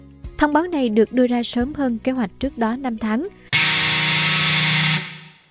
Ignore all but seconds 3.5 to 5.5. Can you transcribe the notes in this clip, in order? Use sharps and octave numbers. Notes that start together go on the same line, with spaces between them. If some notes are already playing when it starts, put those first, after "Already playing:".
D#3 F#3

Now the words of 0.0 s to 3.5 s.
Thông báo này được đưa ra sớm hơn kế hoạch trước đó 5 tháng.